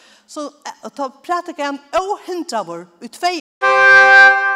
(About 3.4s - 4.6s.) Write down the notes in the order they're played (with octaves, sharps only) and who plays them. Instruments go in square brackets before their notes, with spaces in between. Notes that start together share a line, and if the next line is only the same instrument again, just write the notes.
[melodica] G4 C5 G5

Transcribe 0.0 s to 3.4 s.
så ta pratar han ohindrar i två